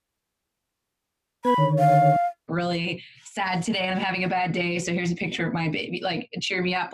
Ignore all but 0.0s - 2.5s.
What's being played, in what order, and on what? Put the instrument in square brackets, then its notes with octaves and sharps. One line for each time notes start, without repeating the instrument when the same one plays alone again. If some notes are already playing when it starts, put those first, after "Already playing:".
[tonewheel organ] B3 B4 G#6 [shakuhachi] B5
[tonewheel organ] D3 D#3 C#5
[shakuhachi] F5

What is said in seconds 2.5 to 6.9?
really sad today I'm having a bad day. So here's a picture of my baby. Like, cheer me up.